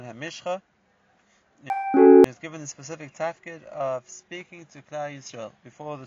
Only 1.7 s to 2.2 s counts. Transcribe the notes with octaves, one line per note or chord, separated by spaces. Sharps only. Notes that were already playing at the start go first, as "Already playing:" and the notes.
Already playing: G5
C#4 F#4 A4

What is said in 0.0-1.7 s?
HaMishcha. He